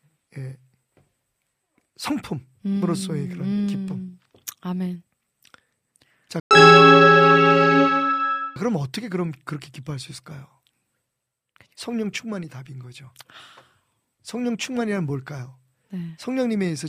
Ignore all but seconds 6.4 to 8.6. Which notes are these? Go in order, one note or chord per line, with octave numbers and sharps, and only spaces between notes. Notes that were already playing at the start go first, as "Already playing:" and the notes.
E3 C#4 G4 G#4 C#5 E6 G#6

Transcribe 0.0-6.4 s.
예, 성품으로서의 그런 음. 기쁨. 아멘. 자,